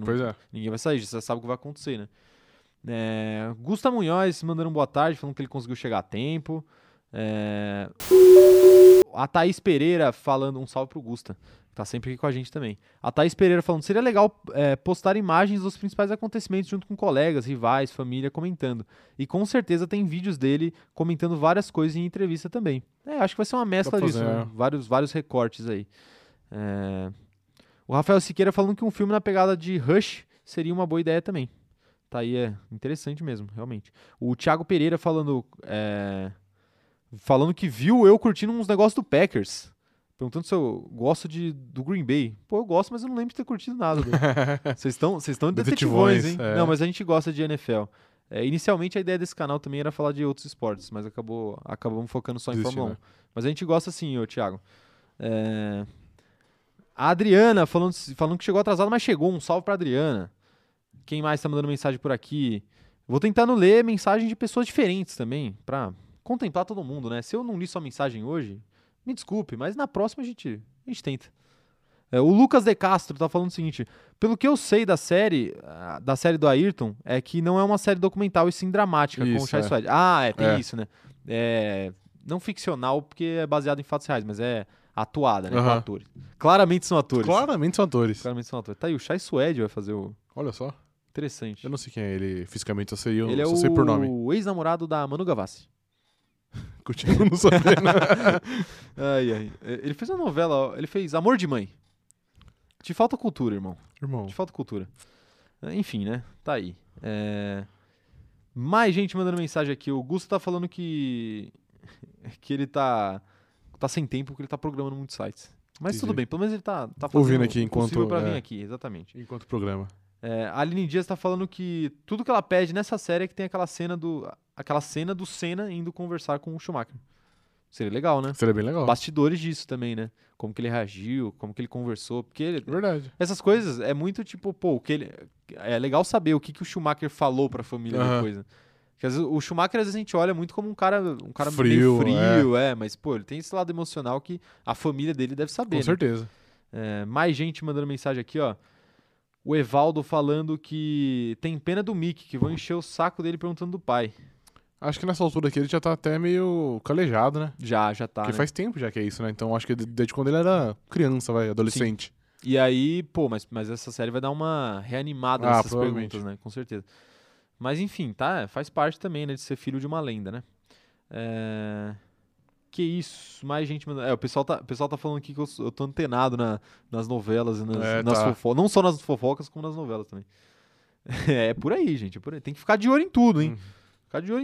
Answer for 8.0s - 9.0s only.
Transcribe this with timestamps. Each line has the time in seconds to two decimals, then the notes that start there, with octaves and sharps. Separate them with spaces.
8.11 F#4
8.36 D5
8.63 F#4